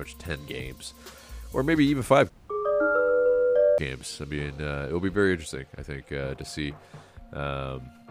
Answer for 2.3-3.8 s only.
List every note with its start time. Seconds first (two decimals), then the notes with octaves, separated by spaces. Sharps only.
2.50 G#4 D6
2.65 D5 D#6
2.80 D#4 F6
2.95 B4 E6
3.10 B4
3.26 B4
3.41 B4
3.56 D5